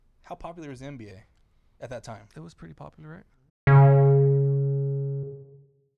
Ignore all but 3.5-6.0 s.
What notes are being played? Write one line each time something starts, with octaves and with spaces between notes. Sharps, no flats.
C#3